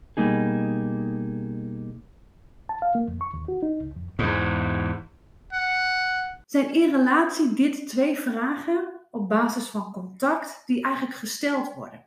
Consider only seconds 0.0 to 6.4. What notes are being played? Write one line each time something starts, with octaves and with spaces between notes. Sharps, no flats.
B2 G3 A#3 D#4 G#4
A5
F5
A#3
F2
C#6
D#2
F#4
D#4
C#2
F2
E2 G#2
F#5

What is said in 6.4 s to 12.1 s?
zijn in relatie dit twee vragen op basis van contact die eigenlijk gesteld worden.